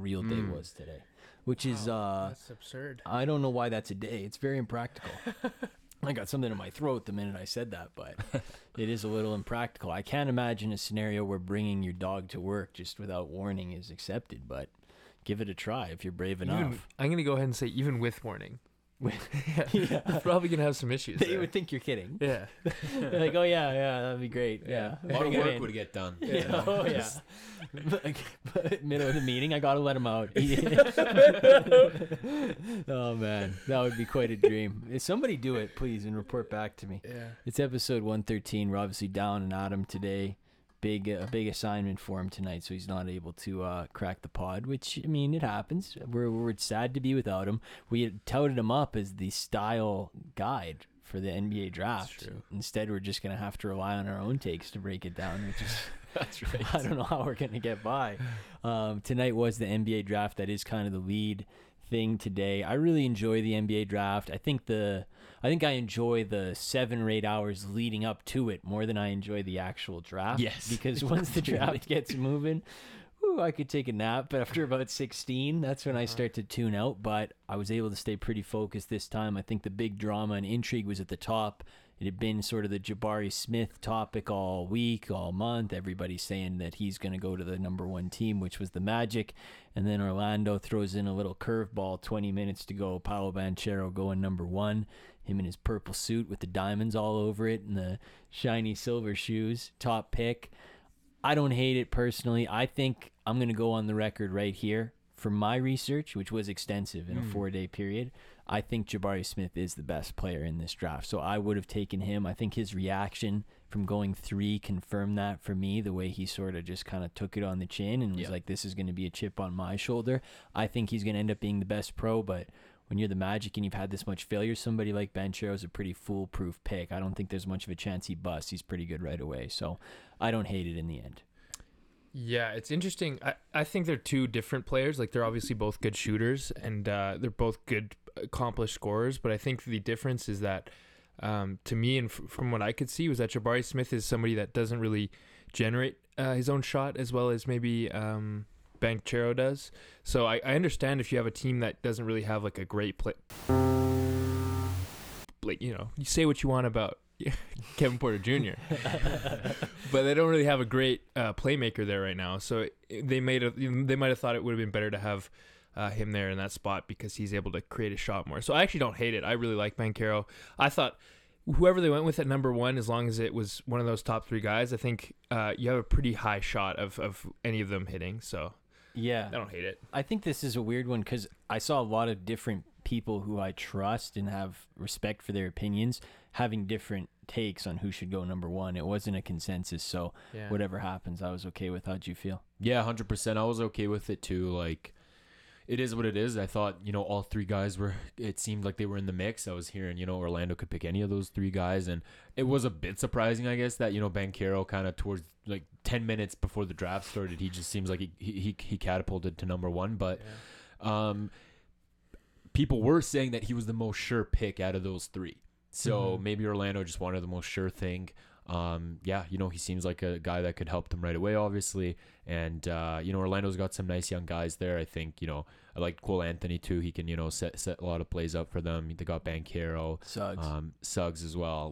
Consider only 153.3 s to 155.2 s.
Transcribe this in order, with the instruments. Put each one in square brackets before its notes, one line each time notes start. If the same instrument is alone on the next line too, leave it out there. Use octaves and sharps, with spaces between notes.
[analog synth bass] F#2 [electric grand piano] C3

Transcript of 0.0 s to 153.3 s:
real day Hmm. was today. Which is, uh, That's absurd. I don't know why that's a day. It's very impractical. I got something in my throat the minute I said that, but it is a little impractical. I can't imagine a scenario where bringing your dog to work just without warning is accepted, but give it a try if you're brave Even, enough. I'm gonna go ahead and say even with warning. yeah. You're probably gonna have some issues. They there. would think you're kidding. yeah. They're like, oh, yeah, yeah, that'd be great. Yeah. A lot of work in. would get done. Yeah, oh yeah. But Middle of the meeting, I gotta let him out. oh man, that would be quite a dream. If somebody do it, please, and report back to me. Yeah. It's episode 113. We're obviously down and Adam today. Big a big assignment for him tonight, so he's not able to uh, crack the pod. Which I mean, it happens. We're we're sad to be without him. We had touted him up as the style guide for the NBA draft. Instead, we're just gonna have to rely on our own takes to break it down, which is That's right. I don't know how we're gonna get by. Um, tonight was the NBA draft. That is kind of the lead thing today. I really enjoy the NBA draft. I think the I think I enjoy the seven or eight hours leading up to it more than I enjoy the actual draft. Yes. because once the draft gets moving. Ooh, I could take a nap, but after about 16, that's when I uh-huh. start to tune out. But I was able to stay pretty focused this time. I think the big drama and intrigue was at the top. It had been sort of the Jabari Smith topic all week, all month. Everybody's saying that he's going to go to the number one team, which was the Magic. And then Orlando throws in a little curveball 20 minutes to go. Paolo Banchero going number one. Him in his purple suit with the diamonds all over it and the shiny silver shoes. Top pick. I don't hate it personally. I think I'm going to go on the record right here. From my research, which was extensive in a hmm. four day period, I think Jabari Smith is the best player in this draft. So I would have taken him. I think his reaction from going three confirmed that for me, the way he sort of just kind of took it on the chin and was Yeah. like, this is going to be a chip on my shoulder. I think he's going to end up being the best pro, but when you're the Magic and you've had this much failure, somebody like Banchero is a pretty foolproof pick. I don't think there's much of a chance he busts. He's pretty good right away. So I don't hate it in the end. Yeah, it's interesting. I, I think they're two different players. Like they're obviously both good shooters and uh, they're both good accomplished scorers. But I think the difference is that um, to me and f- from what I could see was that Jabari Smith is somebody that doesn't really generate uh, his own shot as well as maybe um, does. So I, I understand if you have a team that doesn't really have like a great play,